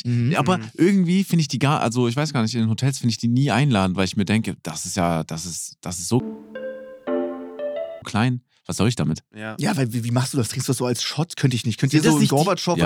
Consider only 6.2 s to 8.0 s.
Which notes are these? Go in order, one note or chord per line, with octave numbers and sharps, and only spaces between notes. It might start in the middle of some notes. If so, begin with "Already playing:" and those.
Already playing: A3 D4 A4
C5
C4 F4 A4 D5
D5
E5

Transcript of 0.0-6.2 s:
Mhm. Ja, aber Mhm. irgendwie finde ich die gar, also ich weiß gar nicht, in den Hotels finde ich die nie einladen, weil ich mir denke, das ist ja, das ist, das ist so